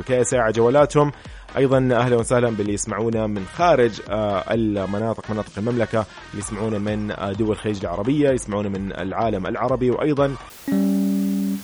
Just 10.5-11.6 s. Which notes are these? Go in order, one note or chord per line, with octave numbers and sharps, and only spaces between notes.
G3 C#4